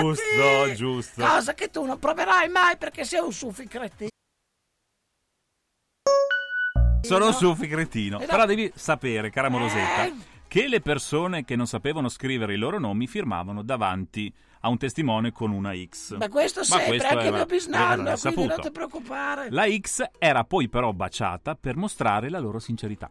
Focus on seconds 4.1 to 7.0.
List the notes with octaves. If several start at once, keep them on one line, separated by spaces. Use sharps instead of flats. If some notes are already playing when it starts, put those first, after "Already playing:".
C#5
F#6
A#1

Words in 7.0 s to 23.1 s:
Sono un sufi cretino. No. Però devi sapere, cara Morosetta, Eh. Che le persone che non sapevano scrivere i loro nomi firmavano davanti a un testimone con una X. Ma questo sempre, questo anche era- mio bisnonno, quindi saputo. non ti preoccupare. La X era poi però baciata per mostrare la loro sincerità.